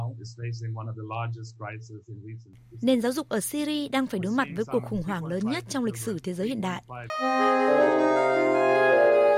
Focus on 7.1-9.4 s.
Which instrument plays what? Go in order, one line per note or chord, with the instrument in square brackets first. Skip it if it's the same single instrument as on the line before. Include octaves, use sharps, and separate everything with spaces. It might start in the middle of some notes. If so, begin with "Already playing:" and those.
Already playing: [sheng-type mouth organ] D#5
C4
G#4
G#4
[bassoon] D3
[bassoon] C3 [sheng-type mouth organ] D#4
[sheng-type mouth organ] D#4
F5
F4
G#5
G#4
[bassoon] A#2 [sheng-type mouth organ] G#4
[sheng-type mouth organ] G#4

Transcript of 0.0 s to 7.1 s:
Nền giáo dục ở Syria đang phải đối mặt với cuộc khủng hoảng lớn nhất trong lịch sử thế giới hiện đại.